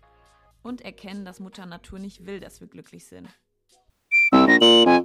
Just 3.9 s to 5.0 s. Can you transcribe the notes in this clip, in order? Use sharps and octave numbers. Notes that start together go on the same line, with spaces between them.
D7
C2 E6
A#1 A#6
A#2 F#7
F2 G#5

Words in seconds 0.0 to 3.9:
Und erkennen, dass Mutter Natur nicht will, dass wir glücklich sind.